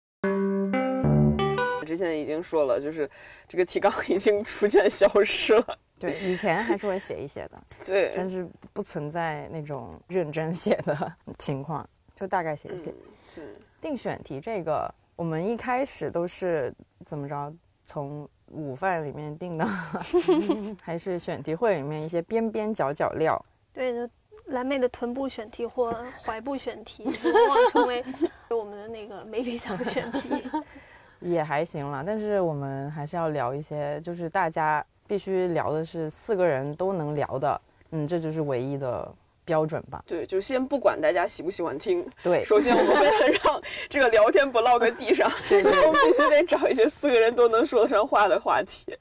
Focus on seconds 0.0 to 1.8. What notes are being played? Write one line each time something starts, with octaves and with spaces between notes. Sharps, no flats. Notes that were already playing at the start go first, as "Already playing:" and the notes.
G3
C4
D2
G4
B4